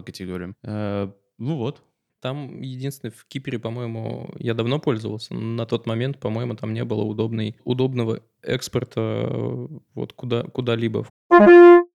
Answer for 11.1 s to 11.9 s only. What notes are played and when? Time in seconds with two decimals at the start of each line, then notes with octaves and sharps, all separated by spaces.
11.32 F4
11.39 G#3
11.47 F4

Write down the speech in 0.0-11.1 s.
категориям. Э, ну вот, там единственное, в Кипере, по-моему, я давно пользовался. На тот момент, по-моему, там не было удобной, удобного экспорта э, вот куда, куда-либо, в